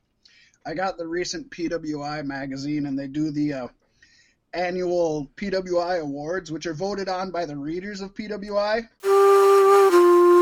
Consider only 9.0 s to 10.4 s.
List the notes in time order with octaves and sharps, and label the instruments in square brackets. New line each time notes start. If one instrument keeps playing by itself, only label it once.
[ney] G4
F4